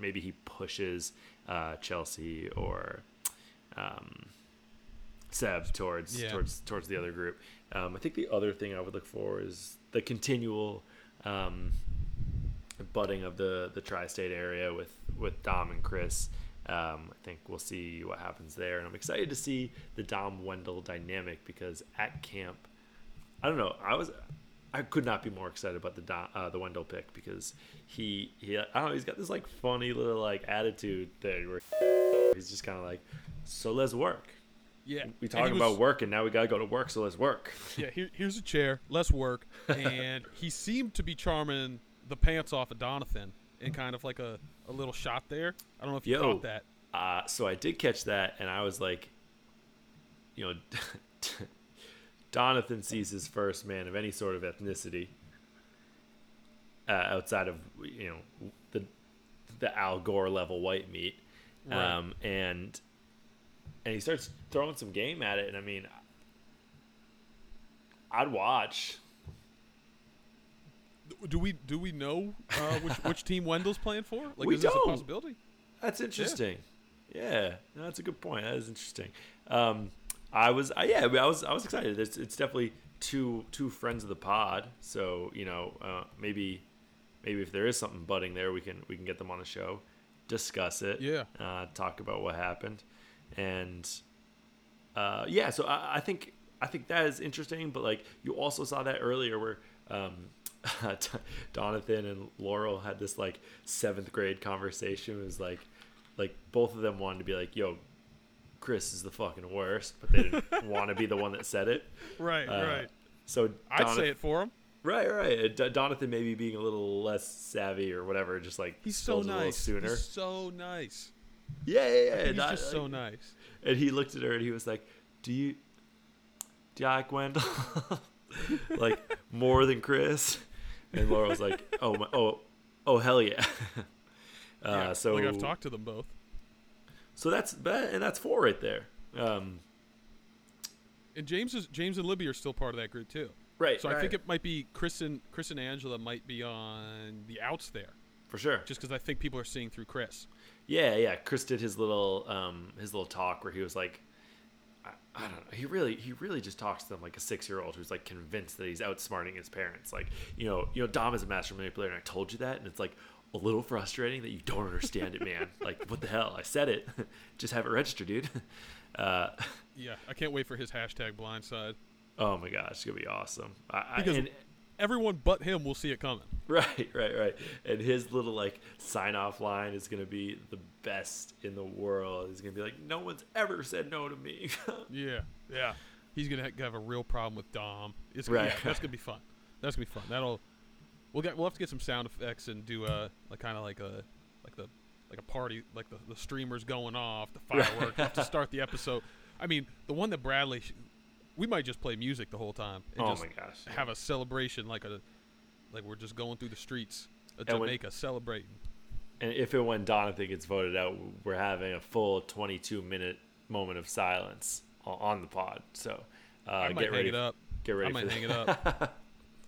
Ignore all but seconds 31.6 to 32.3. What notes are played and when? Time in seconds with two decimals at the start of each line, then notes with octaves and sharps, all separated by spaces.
31.72 D#5
31.81 F#4 C5 D5
32.13 A4 B4 C#5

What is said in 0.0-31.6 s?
Maybe he pushes uh, Chelsea or um, Seb towards Yeah. towards towards the other group. Um, I think the other thing I would look for is the continual um, budding of the the tri-state area with with Dom and Chris. Um, I think we'll see what happens there, and I'm excited to see the Dom Wendell dynamic because at camp, I don't know, I was. I could not be more excited about the uh, the Wendell pick because he he I don't know he's got this like funny little like attitude thing where